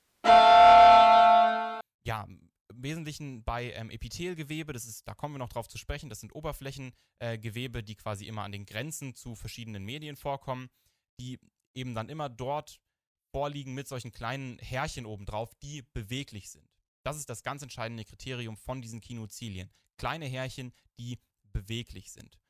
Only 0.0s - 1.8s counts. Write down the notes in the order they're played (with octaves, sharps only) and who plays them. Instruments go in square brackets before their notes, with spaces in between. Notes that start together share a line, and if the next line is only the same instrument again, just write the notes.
[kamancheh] A3 F5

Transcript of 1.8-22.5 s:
ja im Wesentlichen bei ähm, Epithelgewebe, das ist, da kommen wir noch drauf zu sprechen, das sind Oberflächengewebe, äh, die quasi immer an den Grenzen zu verschiedenen Medien vorkommen, die eben dann immer dort vorliegen mit solchen kleinen Härchen obendrauf, die beweglich sind. Das ist das ganz entscheidende Kriterium von diesen Kinozilien. Kleine Härchen, die beweglich sind.